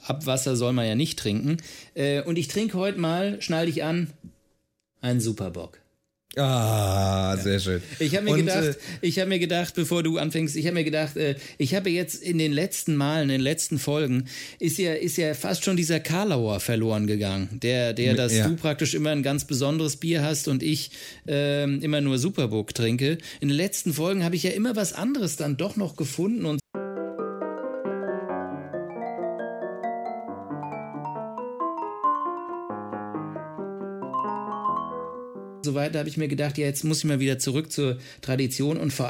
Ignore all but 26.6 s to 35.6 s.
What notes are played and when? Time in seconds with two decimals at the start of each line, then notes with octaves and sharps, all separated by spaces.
26.74 G3 C5
26.96 E4 B4
27.19 G3 A4
27.41 D#4 B4
27.58 C5
27.63 C4
27.74 C5
27.85 G3
27.91 D5
28.03 D5
28.07 F#3 D#5
28.29 F#2
28.40 C#5
28.51 D3
28.73 F3 D#5
28.90 G#5
28.96 A#3
29.01 F5
29.06 F#5
29.18 F3 E5
29.39 A#3 D5
29.62 F#3 D#5
29.83 A#3 F5
30.05 A3 F#5
30.28 G2
30.50 D3
30.63 A5
30.71 A3 G#5
30.94 D3
31.05 A#5
31.15 A3
31.38 B3 B5
31.60 E4 C6
31.77 A#5
31.82 G#4 B5
32.04 D4 C6
32.15 C#6
32.21 F4 C6
32.37 B5
32.49 F4 B5
32.70 G#2
32.92 G#2
33.14 D#3
33.36 D#4
33.58 G3
33.81 G3
34.02 C3 B5
34.14 C6
34.19 B5
34.24 G#3 A#5
34.36 B5
34.47 G#3 C#6
34.64 E2 C6
34.76 C#6
34.91 B3
35.13 B3
35.35 G3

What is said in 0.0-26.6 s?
Abwasser soll man ja nicht trinken. Äh, und ich trinke heute mal, schnall dich an, einen Superbock. Ah, sehr schön. Ich habe mir und, gedacht, äh, ich habe mir gedacht, bevor du anfängst, ich habe mir gedacht, äh, ich habe jetzt in den letzten Malen, in den letzten Folgen, ist ja, ist ja fast schon dieser Karlauer verloren gegangen, der, der, dass ja. du praktisch immer ein ganz besonderes Bier hast und ich ähm, immer nur Superbook trinke. In den letzten Folgen habe ich ja immer was anderes dann doch noch gefunden und